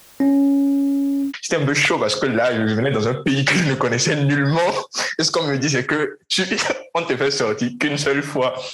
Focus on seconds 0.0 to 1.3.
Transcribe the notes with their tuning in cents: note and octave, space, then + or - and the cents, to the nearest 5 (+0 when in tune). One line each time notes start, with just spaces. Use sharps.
C#4 +5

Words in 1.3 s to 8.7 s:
C'était un peu chaud parce que là, je venais dans un pays que je ne connaissais nullement. Et ce qu'on me dit, c'est que on te fait sortir qu'une seule fois